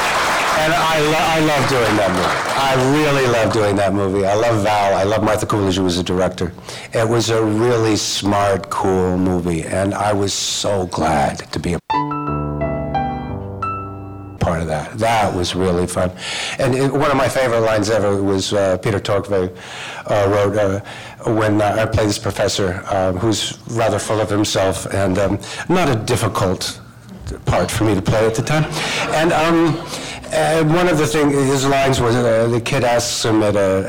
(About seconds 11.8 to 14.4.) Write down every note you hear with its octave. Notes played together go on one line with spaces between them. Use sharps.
A5
D3 B5
E6
D2 E6
B1 E5
B2 G5
G2
E6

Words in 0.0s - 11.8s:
and I, lo- I love doing that movie. I really love doing that movie. I love Val. I love Martha Coolidge, who was the director. It was a really smart, cool movie, and I was so glad to be a